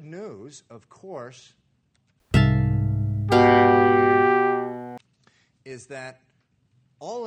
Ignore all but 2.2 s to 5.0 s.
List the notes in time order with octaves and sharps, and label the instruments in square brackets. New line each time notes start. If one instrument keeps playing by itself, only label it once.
[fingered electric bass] C2 [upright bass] G#2 [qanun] E5 F5 A5
[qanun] B2 F5 [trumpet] G4